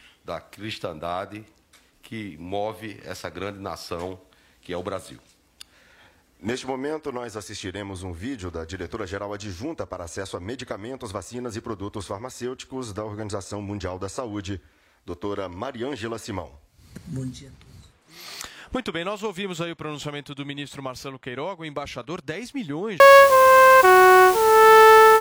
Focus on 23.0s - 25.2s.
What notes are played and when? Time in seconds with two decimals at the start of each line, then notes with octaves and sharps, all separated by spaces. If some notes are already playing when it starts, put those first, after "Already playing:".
Already playing: C#5
23.32 C5
23.84 F#4
24.36 A4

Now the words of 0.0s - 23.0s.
da cristandade que move essa grande nação que é o Brasil. Neste momento, nós assistiremos um vídeo da diretora-geral adjunta para acesso a medicamentos, vacinas e produtos farmacêuticos da Organização Mundial da Saúde, doutora Mariângela Simão. Bom dia. Muito bem, nós ouvimos aí o pronunciamento do ministro Marcelo Queiroga, o embaixador, 10 milhões